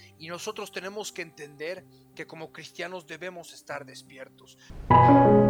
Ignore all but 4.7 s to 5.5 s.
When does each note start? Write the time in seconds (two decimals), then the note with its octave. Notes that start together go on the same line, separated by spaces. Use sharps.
4.90 B2 G#5 B5
5.08 C#4
5.25 G#3